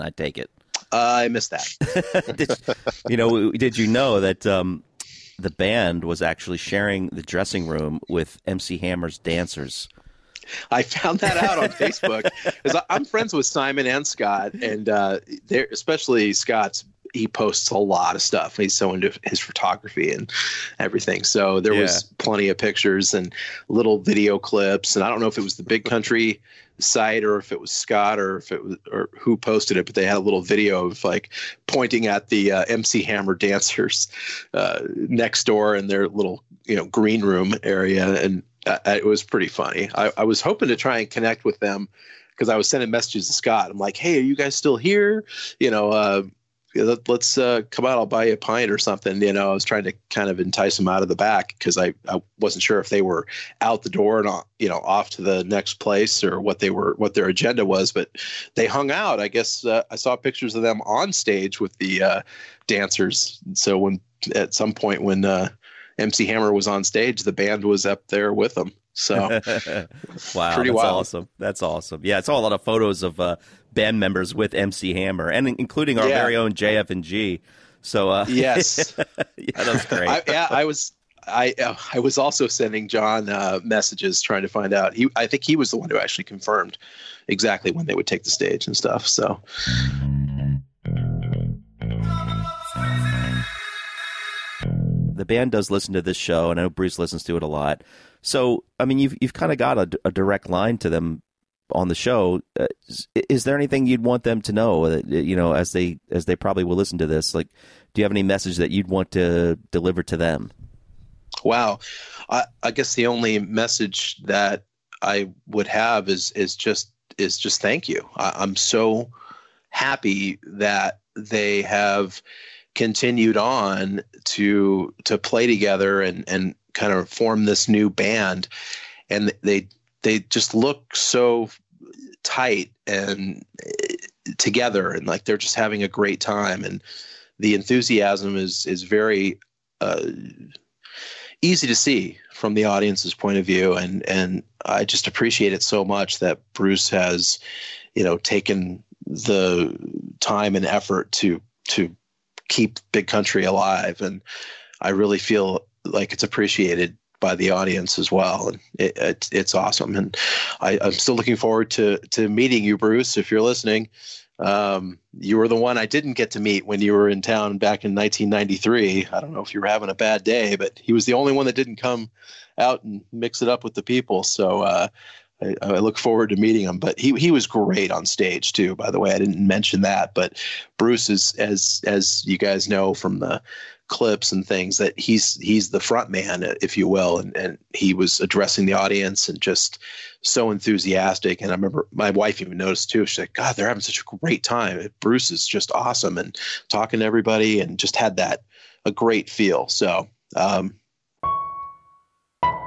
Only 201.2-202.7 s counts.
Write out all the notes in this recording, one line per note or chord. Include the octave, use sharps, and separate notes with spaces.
C#6
B5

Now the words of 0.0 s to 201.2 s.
I take it. I missed that. did, you know, did you know that um, the band was actually sharing the dressing room with MC Hammer's dancers? I found that out on Facebook because I'm friends with Simon and Scott, and uh, they're especially Scott's. He posts a lot of stuff. He's so into his photography and everything. So there was plenty of pictures and little video clips. And I don't know if it was the Big Country site or if it was Scott or if it was or who posted it, but they had a little video of like pointing at the uh, MC Hammer dancers uh, next door in their little you know green room area, and uh, it was pretty funny. I, I was hoping to try and connect with them because I was sending messages to Scott. I'm like, "Hey, are you guys still here? You know, uh, let's uh, come out. I'll buy you a pint or something." You know, I was trying to kind of entice them out of the back because I, I wasn't sure if they were out the door and uh, you know off to the next place or what they were what their agenda was. But they hung out. I guess uh, I saw pictures of them on stage with the uh, dancers. So when at some point when uh, MC Hammer was on stage, the band was up there with them. So wow, that's wild. awesome. That's awesome. Yeah, I saw a lot of photos of uh, band members with MC Hammer, and including our Yeah. very own JF and G. So uh, yes, yeah, that's great. I, yeah, I was. I uh, I was also sending John uh, messages trying to find out. He I think he was the one who actually confirmed exactly when they would take the stage and stuff. So the band does listen to this show, and I know Bruce listens to it a lot. So, I mean, you've you've kind of got a, a direct line to them on the show. Uh, is, is there anything you'd want them to know? That, you know, as they as they probably will listen to this, like, do you have any message that you'd want to deliver to them? Wow. I, I guess the only message that I would have is is just is just thank you. I, I'm so happy that they have continued on to to play together and and kind of form this new band. And they they just look so tight and eh, together and like they're just having a great time. And the enthusiasm is is very uh, easy to see from the audience's point of view. And and I just appreciate it so much that Bruce has you know taken the time and effort to to keep big country alive and I really feel like it's appreciated by the audience as well and it, it, it's awesome and I, I'm still looking forward to to meeting you Bruce if you're listening um, you were the one I didn't get to meet when you were in town back in 1993. I don't know if you were having a bad day, but he was the only one that didn't come out and mix it up with the people. So uh, I, I look forward to meeting him. But he he was great on stage too. By the way, I didn't mention that, but Bruce is as as you guys know from the clips and things that he's he's the front man, if you will, and and he was addressing the audience and just so enthusiastic. And I remember my wife even noticed too. She's like, "God, they're having such a great time. Bruce is just awesome and talking to everybody, and just had that a great feel." So, um,